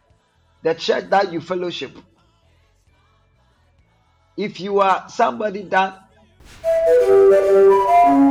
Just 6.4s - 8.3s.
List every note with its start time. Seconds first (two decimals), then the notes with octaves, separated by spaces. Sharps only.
6.65 E5
6.86 B4
7.00 G4
7.30 D5
7.43 G4
7.69 B5
7.87 F5
8.06 C#4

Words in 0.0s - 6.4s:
the church that you fellowship. If you are somebody that